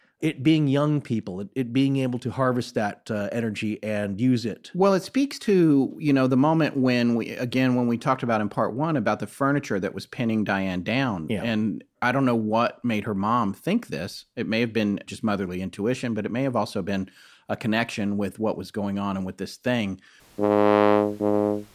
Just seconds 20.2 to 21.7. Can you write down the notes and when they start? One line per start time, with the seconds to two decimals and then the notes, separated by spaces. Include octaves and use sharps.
20.39 G#2
21.20 G#2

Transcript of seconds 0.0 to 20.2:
it being young people, it, it being able to harvest that uh, energy and use it. Well, it speaks to you know the moment when we again when we talked about in part one about the furniture that was pinning Diane down, yeah. and I don't know what made her mom think this. It may have been just motherly intuition, but it may have also been a connection with what was going on and with this thing.